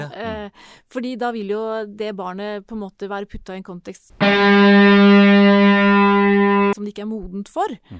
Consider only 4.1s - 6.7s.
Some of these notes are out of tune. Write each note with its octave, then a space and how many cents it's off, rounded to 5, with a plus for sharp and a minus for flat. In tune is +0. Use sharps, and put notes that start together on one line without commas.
G3 +40